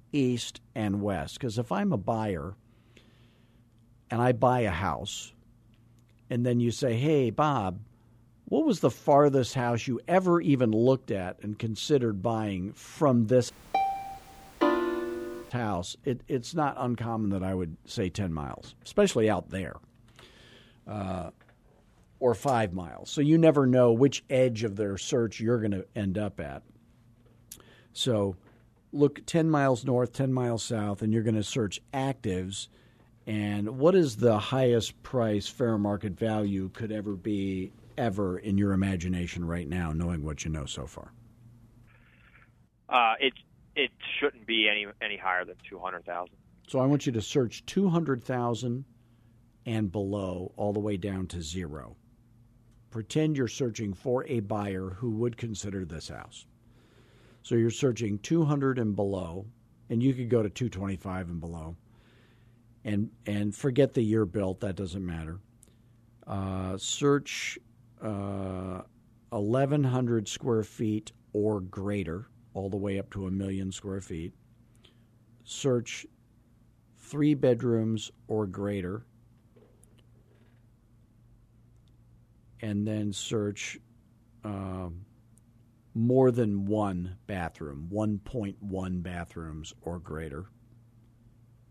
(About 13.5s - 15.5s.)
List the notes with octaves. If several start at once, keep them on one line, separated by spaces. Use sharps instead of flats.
G5
B3 D4 E4 F4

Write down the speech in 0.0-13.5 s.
east, and west. Because if I'm a buyer and I buy a house, and then you say, hey, Bob, what was the farthest house you ever even looked at and considered buying from this